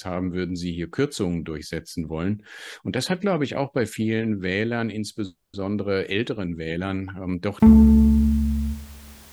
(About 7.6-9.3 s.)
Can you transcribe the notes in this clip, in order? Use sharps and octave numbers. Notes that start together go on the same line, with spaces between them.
C#2 A3